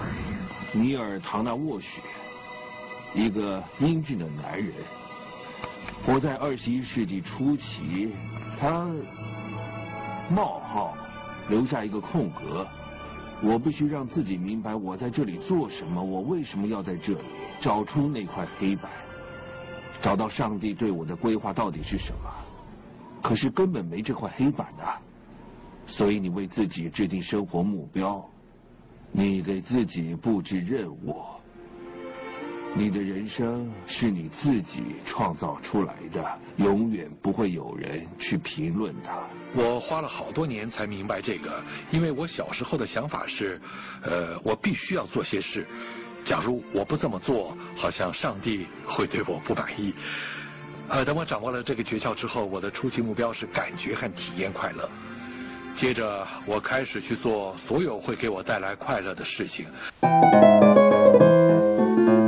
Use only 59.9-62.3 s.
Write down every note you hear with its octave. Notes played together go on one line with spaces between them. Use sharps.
E3 G5
F#5
G#2
E5
G#3 D5
C#5
G#2 C#5
C5
B4
E3 C5
G#2
A3 F#4
F4
A2